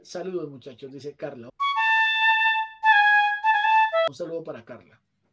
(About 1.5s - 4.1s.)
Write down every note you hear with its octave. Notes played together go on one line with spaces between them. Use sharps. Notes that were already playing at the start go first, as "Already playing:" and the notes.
C#6
A5
A5
G#5
A5
G#5
A5
E5